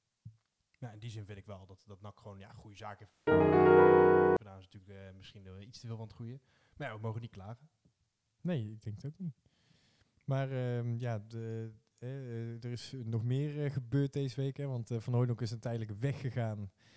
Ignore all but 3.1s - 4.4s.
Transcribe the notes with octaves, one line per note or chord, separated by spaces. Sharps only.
F#2 D#3 A#4
G#4
F#4
A#4
B4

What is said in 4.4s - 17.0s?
gedaan. is natuurlijk eh, misschien iets te veel van het goede. Maar ja, we mogen niet klagen. Nee, ik denk het ook niet. Maar ehm, ja, de, er is nog meer gebeurd deze week. Hè, want eh, Van Hooydonk is uiteindelijk weggegaan.